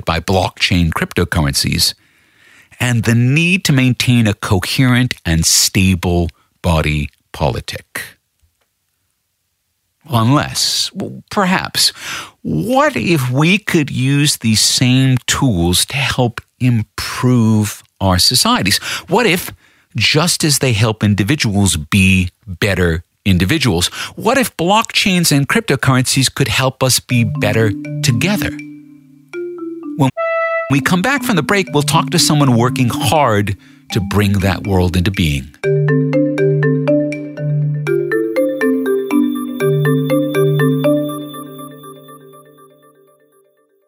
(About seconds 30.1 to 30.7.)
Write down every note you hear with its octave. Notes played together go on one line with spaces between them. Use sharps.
E5